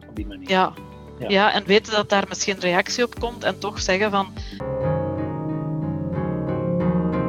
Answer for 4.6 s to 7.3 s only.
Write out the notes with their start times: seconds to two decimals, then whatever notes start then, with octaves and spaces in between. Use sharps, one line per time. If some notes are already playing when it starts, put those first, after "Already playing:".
Already playing: C#2 C3
4.81 F#2 D#3 G#3 C#4
5.15 A#2 G#3 D#4 F#4
5.49 C#3 G#3 D#4
5.81 F#2 F3 G#3
6.12 D#2 C#3 G#3 C#4 F#4
6.47 G#2 F3 C4 F#4
6.80 D#2 C#3 F#3 A#3
7.12 C3 F3 C4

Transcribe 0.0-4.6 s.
op die manier. Ja. ja. Ja. en weten dat daar misschien reactie op komt en toch zeggen van